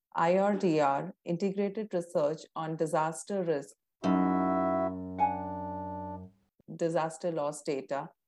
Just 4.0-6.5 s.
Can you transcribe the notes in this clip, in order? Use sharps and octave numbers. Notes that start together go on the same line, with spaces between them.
F#2 D#4 E4 F#4 E5
D4 F#5 G#5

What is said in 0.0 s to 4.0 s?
IRDR, Integrated Research on Disaster Risk,